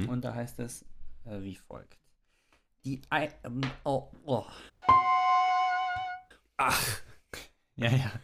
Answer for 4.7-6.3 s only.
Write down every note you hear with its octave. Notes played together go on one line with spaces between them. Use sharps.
F#5 C6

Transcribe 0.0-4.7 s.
Und da heißt es äh, wie folgt. Die Ei ähm, oh, oh.